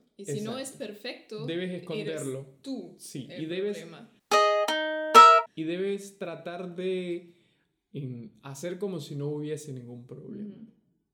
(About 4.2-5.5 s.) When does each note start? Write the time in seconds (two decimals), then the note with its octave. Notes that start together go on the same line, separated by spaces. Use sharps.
4.31 G#4 D#5
4.68 D#4
5.15 A#4 E5 A#5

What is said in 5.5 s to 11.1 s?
y debes tratar de hacer como si no hubiese ningún problema.